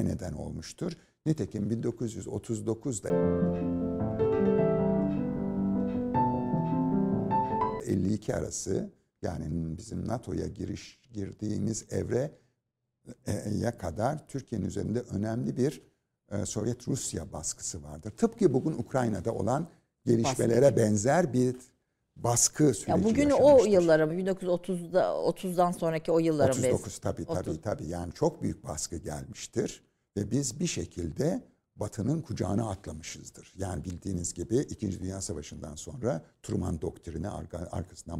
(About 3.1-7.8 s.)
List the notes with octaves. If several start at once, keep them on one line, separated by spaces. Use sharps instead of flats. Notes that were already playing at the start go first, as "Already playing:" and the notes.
Already playing: C3 F3 C4 A4 C5 D5
F2
F3
C4
A3
A2
C3 A4
G4
G3
A4
E3 E5
C2
D3
B3
G3
G2
B3
B3
B2 A5
B2
E3
C4
G3
A2
C3 A5
A3 A5
B5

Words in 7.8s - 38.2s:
52 arası yani bizim NATO'ya giriş girdiğimiz evreye kadar Türkiye'nin üzerinde önemli bir e, Sovyet-Rusya baskısı vardır. Tıpkı bugün Ukrayna'da olan gelişmelere benzer bir baskı süreci ya Bugün o yıllara 1930'da 30'dan sonraki o yıllara 39 tabii tabii 30. tabii yani çok büyük baskı gelmiştir ve biz bir şekilde Batı'nın kucağına atlamışızdır. Yani bildiğiniz gibi İkinci Dünya Savaşı'ndan sonra Truman doktrini arkasından